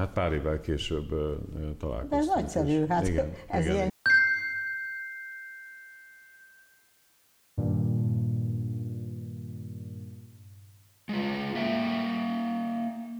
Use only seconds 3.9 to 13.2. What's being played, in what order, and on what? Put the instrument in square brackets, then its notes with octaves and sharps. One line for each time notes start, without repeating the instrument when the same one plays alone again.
[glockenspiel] G6 C7
[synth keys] G2 A#2 D#3
[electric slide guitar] G#3 F4
A#3 E5 G5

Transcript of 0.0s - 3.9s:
Hát pár évvel később uh, találkoztunk. De ez nagyszerű, hát igen, ez igen, ilyen